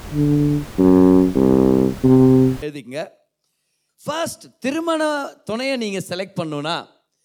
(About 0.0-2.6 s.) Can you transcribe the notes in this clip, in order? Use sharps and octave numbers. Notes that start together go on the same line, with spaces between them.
D3
F#2
C2
C3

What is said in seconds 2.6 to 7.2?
எழுதிங்க ஃபர்ஸ்ட் திருமண துணையை நீங்கள் செலக்ட் பண்ணுன்னா